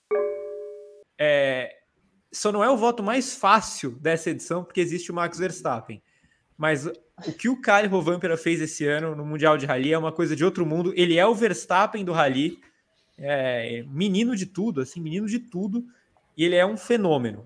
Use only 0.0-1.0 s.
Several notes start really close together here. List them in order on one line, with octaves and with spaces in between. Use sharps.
G#4 D5 F#4